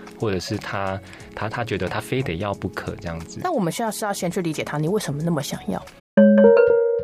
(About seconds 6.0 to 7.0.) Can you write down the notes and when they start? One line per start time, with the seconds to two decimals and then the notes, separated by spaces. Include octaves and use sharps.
6.17 G#3 C#5
6.38 C#5
6.44 A#4
6.57 B4
6.70 A#4